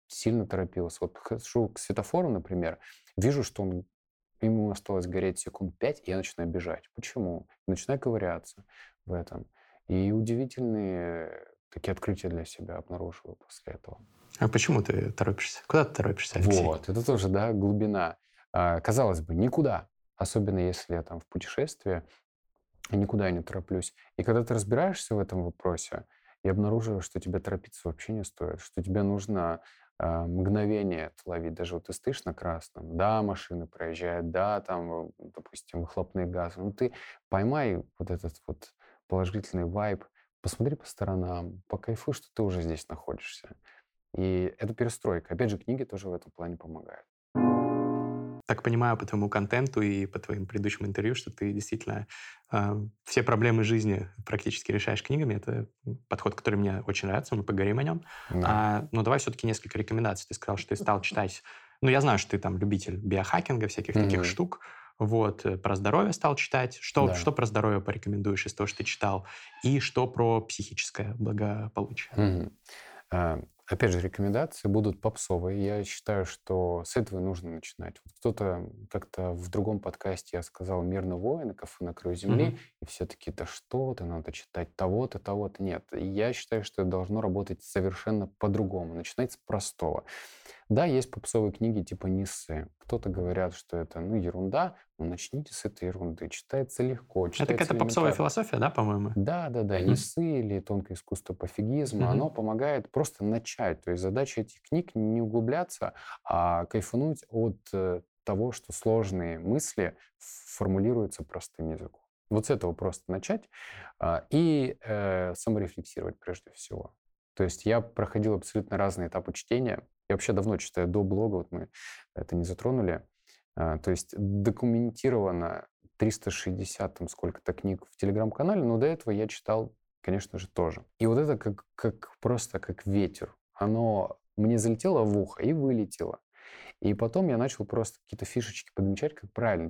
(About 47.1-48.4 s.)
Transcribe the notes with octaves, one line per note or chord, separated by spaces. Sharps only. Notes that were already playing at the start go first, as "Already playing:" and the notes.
B2 G#3 B3 D4 F4